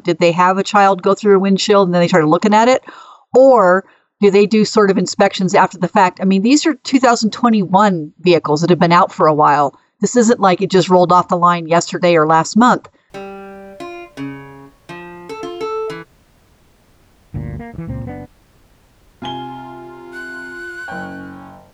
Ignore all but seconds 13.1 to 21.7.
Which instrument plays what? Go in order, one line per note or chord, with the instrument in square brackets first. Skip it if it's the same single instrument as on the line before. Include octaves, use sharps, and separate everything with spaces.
[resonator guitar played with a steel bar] G3
F4
C#3
F3
A4
F4
A4
E3
[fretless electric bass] G1 D2 A#2
A#3
D2 E3
C#2 A#2 C4
F#1 B3 D4
[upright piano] C3 G#5 G7 [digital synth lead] F4
[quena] F#6
[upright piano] F#1 G5 [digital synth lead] C#4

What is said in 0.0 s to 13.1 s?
Did they have a child go through a windshield and then they started looking at it, or do they do sort of inspections after the fact? I mean, these are 2021 vehicles that have been out for a while. This isn't like it just rolled off the line yesterday or last month.